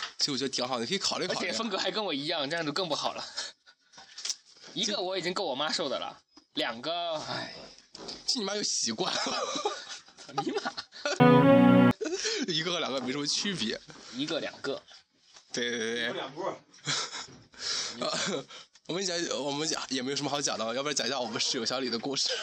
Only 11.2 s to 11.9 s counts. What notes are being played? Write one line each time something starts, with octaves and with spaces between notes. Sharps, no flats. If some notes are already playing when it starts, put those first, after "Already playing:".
Already playing: C#3 E3 B3
B2 F#3 C#4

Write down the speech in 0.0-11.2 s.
其实我觉得挺好的，可以考虑考虑。且风格还跟我一样，这样就更不好了。一个我已经够我妈受的了，两个，唉，这你妈有习惯了。尼玛，